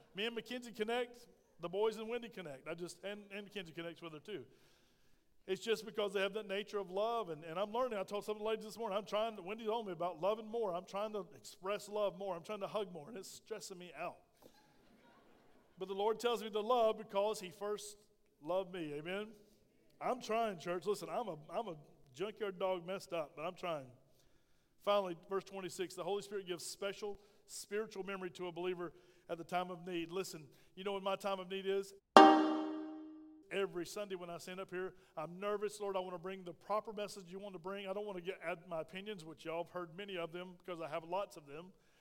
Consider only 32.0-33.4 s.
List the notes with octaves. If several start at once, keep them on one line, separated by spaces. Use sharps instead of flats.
D#4 G4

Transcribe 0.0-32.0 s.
Me and Mackenzie connect the boys in Wendy connect. I just and, and Kenzie connects with her too. It's just because they have that nature of love. And, and I'm learning. I told some of the ladies this morning, I'm trying to, Wendy told me about loving more. I'm trying to express love more. I'm trying to hug more. And it's stressing me out. but the Lord tells me to love because He first loved me. Amen? I'm trying, church. Listen, I'm a, I'm a junkyard dog messed up, but I'm trying. Finally, verse 26 the Holy Spirit gives special spiritual memory to a believer at the time of need. Listen, you know what my time of need is?